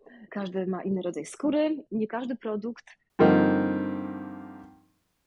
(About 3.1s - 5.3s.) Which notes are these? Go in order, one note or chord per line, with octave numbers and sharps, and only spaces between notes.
G2 D3 F3 A#3 C4 D#4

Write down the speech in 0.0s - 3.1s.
Każdy ma inny rodzaj skóry. Nie każdy produkt